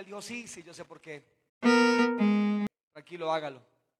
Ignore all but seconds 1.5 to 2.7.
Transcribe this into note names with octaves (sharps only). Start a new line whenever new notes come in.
B3 A#4
G#3